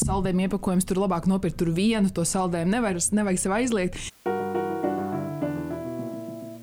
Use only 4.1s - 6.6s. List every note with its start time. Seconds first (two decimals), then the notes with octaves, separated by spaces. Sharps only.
4.26 G2 F#4 A#4
4.40 G2
4.55 E3 F#4 A#4
4.69 E3
4.83 G2 D4 F#4
4.98 G2
5.12 D3 E4
5.26 D3
5.41 E2 D4
5.55 E2
5.70 B2 E4
5.85 B2
5.99 A#2
6.13 A#2
6.28 A#2
6.42 A#2